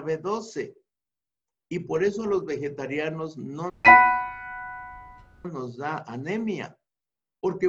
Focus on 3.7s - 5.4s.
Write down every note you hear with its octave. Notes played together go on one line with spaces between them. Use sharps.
F#5 B5 B6 D#7